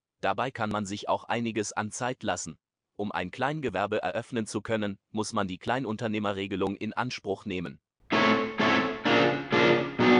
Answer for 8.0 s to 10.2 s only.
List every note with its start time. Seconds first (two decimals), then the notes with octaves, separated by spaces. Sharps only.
8.12 A3 C4 E4 A4 C#5
8.59 A3 C4 E4 A4 C#5
9.05 C#3 F3 A#3 D4
9.52 C#3 F3 A#3 D4
9.99 B2 F#3 B3 D4